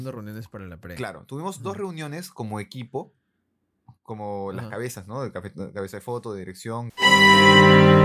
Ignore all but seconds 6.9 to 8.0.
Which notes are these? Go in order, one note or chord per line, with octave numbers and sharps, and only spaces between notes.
G2 D#3 G3 C4 B5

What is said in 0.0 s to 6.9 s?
de reuniones para la pre. Claro, tuvimos dos reuniones como equipo, como las cabezas, ¿no? De cabeza de foto, de dirección,